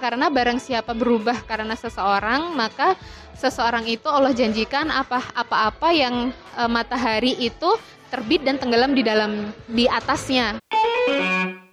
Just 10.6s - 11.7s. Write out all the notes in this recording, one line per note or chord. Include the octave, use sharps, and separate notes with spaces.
A4
A#4
B4
C#4
F#3